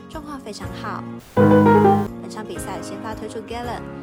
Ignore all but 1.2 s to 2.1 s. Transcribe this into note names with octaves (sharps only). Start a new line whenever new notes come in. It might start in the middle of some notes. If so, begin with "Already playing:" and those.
G#2 D#3 B4
B4
A#4
G#4
G4